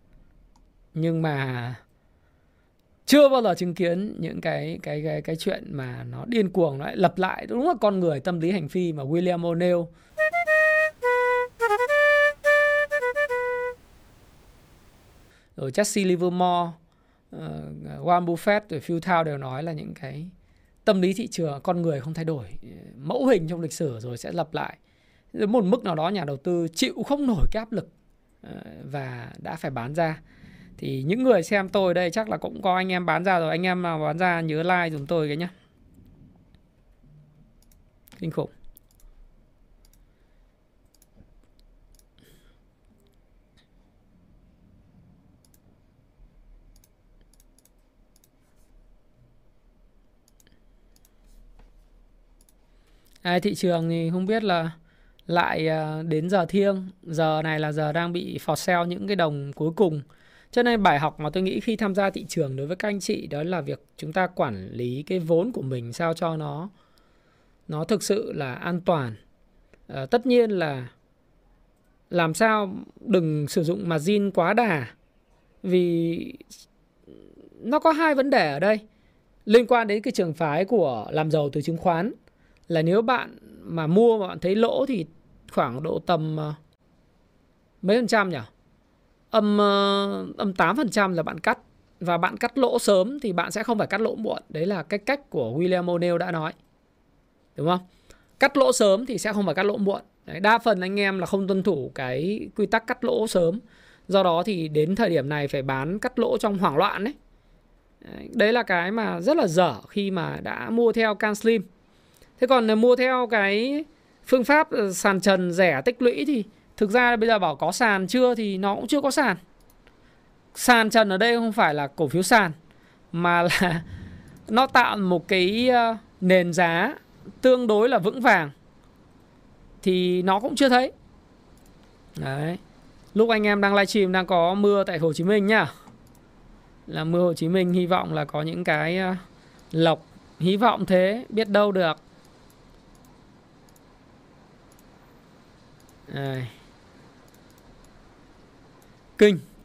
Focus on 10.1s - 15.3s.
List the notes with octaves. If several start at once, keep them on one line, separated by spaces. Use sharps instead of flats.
D#5
F5
D#5
B4
A#4
G#4
B4
D5
D5
D5
B4
D5
B4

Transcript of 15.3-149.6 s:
rồi Jesse Livermore uh, Warren Buffett rồi Phil Thao đều nói là những cái tâm lý thị trường con người không thay đổi. Mẫu hình trong lịch sử rồi sẽ lập lại. Đến một mức nào đó nhà đầu tư chịu không nổi cái áp lực Ờ, và đã phải bán ra. Thì những người xem tôi đây chắc là cũng có anh em bán ra rồi. Anh em nào bán ra nhớ like dùm tôi cái nhá. Kinh khủng. Ai, thị trường thì không biết là lại ờ, đến giờ thiêng giờ này là giờ đang bị phọt sale những cái đồng cuối cùng cho nên bài học mà tôi nghĩ khi tham gia thị trường đối với các anh chị đó là việc chúng ta quản lý cái vốn của mình sao cho nó nó thực sự là an toàn. À, tất nhiên là làm sao đừng sử dụng margin quá đà vì nó có hai vấn đề ở đây liên quan đến cái trường phái của làm giàu từ chứng khoán là nếu bạn mà mua mà bạn thấy lỗ thì khoảng độ tầm ờ, mấy phần trăm nhỉ? âm ờ, âm 8% là bạn cắt và bạn cắt lỗ sớm thì bạn sẽ không phải cắt lỗ muộn. Đấy là cái cách của William O'Neill đã nói. Đúng không? Cắt lỗ sớm thì sẽ không phải cắt lỗ muộn. Đấy, đa phần anh em là không tuân thủ cái quy tắc cắt lỗ sớm. Do đó thì đến thời điểm này phải bán cắt lỗ trong hoảng loạn đấy. Đấy là cái mà rất là dở khi mà đã mua theo Can Slim. Thế còn ờ, mua theo cái phương pháp ờ, sàn trần rẻ tích lũy thì Thực ra bây giờ bảo có sàn chưa thì nó cũng chưa có sàn. Sàn trần ở đây không phải là cổ phiếu sàn, mà là nó tạo một cái ờ, nền giá tương đối là vững vàng thì nó cũng chưa thấy. Đấy. Lúc anh em đang livestream đang có mưa tại Hồ Chí Minh nhá. Là mưa Hồ Chí Minh, hy vọng là có những cái ờ, lọc hy vọng thế, biết đâu được. Đây kinh,